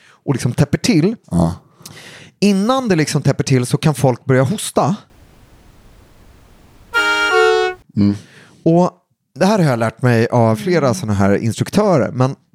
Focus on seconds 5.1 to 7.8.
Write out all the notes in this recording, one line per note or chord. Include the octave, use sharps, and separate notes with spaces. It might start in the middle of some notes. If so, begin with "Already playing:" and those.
D#4 G#4 A#4 F6
F#4 A4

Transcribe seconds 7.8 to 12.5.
Mm. Och det här har jag lärt mig av flera sådana här instruktörer, men